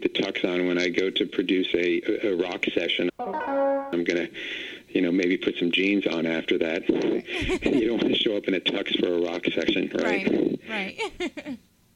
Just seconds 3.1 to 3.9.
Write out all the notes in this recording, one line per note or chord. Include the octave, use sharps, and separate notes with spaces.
B3
G3
D#4
B4
C#4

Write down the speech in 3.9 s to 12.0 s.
I'm going to you know, maybe put some jeans on after that. you don't want to show up in a tux for a rock session, right? Right, right.